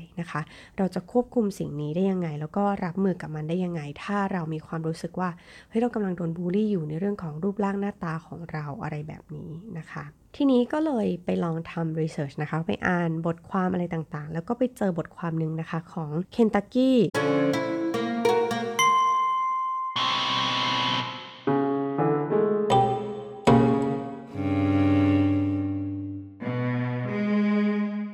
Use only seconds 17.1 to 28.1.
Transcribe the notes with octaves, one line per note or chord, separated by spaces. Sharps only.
D3 F3 C#4
E4
A#3
F#4 A#4
A#3
C6 C7
B2 C4
C#3
D3 E3
G#3 A3
C2 G4
C2 C#3 A#3 C#6
G2 C#3
B2
G#3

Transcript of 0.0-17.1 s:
นะคะเราจะควบคุมสิ่งนี้ได้ยังไง แล้วก็รับมือกับมันได้ยังไง ถ้าเรามีความรู้สึกว่า เฮ้ยเรากำลังโดนบูลลี่อยู่ในเรื่องของรูปร่างหน้าตาของเราอะไรแบบนี้นะคะ ทีนี้ก็เลยไปลองทำรีเสิร์ชนะคะไปอ่านบทความอะไรต่างๆ แล้วก็ไปเจอบทความหนึ่งนะคะของ Kentucky